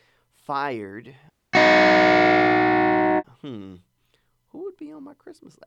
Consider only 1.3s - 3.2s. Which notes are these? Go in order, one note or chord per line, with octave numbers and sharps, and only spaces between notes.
D#4 F#4